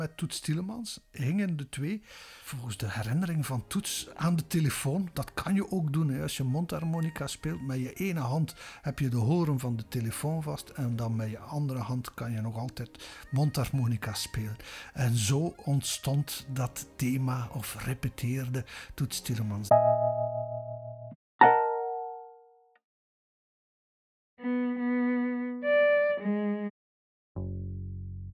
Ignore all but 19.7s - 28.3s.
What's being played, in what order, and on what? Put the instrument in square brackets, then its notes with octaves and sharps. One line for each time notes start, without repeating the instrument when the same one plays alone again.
[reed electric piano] A#2 D#5 E5 G#5
[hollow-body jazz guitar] A#4 D#5 E5 F#5 A5 A#5
[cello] B3
B3
D5
G#3
[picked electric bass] F#1